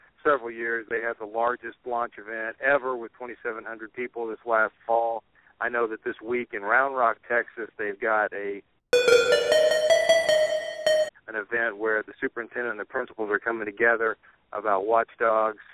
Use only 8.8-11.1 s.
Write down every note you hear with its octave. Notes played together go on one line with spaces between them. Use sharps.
B4
A#4
B4
D5
D#5
D#5
E5
E5
D#5
D#5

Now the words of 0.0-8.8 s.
several years. They had the largest launch event ever with 2,700 people this last fall. I know that this week in Round Rock, Texas, they've got a